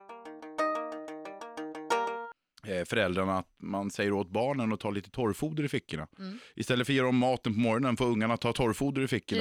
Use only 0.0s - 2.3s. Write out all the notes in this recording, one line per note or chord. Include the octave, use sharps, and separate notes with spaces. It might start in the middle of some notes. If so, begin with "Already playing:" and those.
Already playing: G3
A#3
D#3
D#3
G3 D#4 D#5
A#3
D#3
D#3
G3
A#3
D#3
D#3
G3 A#3 A#4
A#3